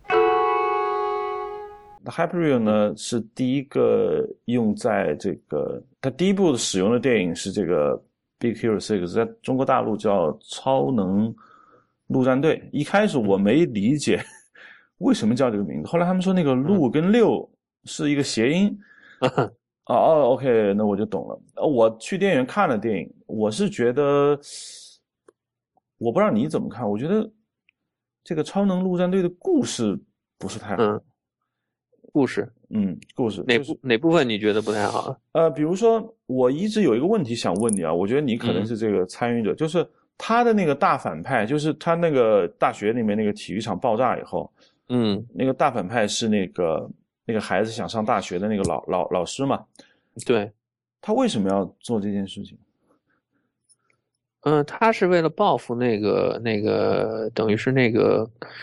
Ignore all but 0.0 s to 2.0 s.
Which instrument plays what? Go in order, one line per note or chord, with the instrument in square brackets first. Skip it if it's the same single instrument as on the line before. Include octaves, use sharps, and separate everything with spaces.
[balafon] F4 A4 F#5 [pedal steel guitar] F#4 B5 [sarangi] G#4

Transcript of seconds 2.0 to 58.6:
那 Hyperion 呢是第一个用在这个，它第一部使用的电影是这个 Big Hero Six，在中国大陆叫超能 陆战队。一开始我没理解为什么叫这个名字，后来他们说那个陆跟六是一个谐音。哦哦，OK，那我就懂了。我去电影院看了电影，我是觉得，我不知道你怎么看，我觉得。这个超能陆战队的故事不是太好，故事，嗯，故事哪部哪部分你觉得不太好？呃，比如说，我一直有一个问题想问你啊，我觉得你可能是这个参与者，就是他的那个大反派，就是他那个大学里面那个体育场爆炸以后，嗯，那个大反派是那个那个孩子想上大学的那个老老老师嘛？对，他为什么要做这件事情？嗯，他是为了报复那个那个，等于是那个，